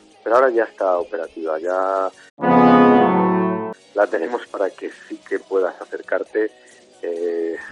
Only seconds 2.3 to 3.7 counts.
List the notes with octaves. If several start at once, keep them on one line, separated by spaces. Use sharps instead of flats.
F2 C#3 F3 G#3 B3
A2 F#3 A3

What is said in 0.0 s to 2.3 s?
pero ahora ya está operativa, ya